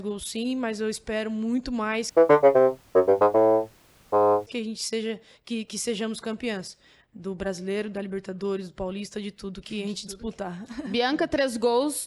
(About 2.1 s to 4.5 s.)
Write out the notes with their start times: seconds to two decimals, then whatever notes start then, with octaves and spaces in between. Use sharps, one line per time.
2.17 E3
2.29 D3
2.43 C#3
2.55 C3
2.94 F#2
3.07 G2
3.21 G#2
3.34 A2
4.12 G#2